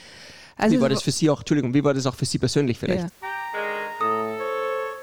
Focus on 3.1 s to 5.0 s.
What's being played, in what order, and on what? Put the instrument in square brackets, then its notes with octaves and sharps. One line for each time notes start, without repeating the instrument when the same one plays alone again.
[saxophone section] G4 [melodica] A#5
[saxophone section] D3 D#3 G#3
[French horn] A2 [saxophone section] A4 [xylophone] D#6
[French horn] C5 [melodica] C#5